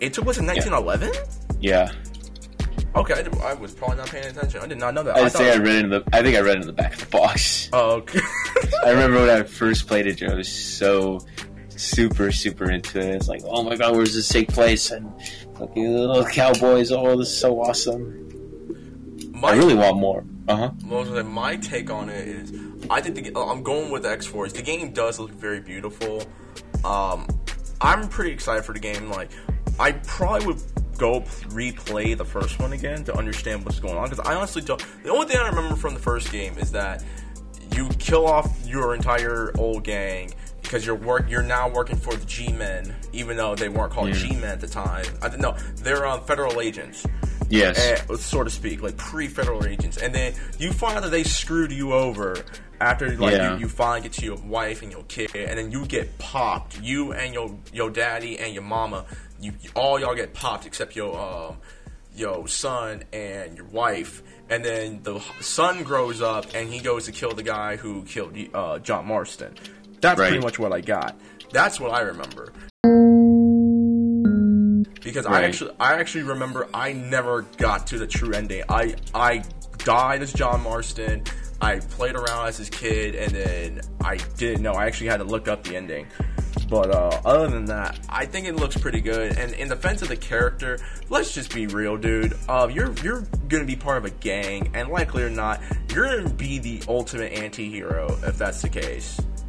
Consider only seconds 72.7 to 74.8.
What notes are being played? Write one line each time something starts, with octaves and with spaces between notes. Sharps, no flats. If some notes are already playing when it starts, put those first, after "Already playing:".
A#3
G#3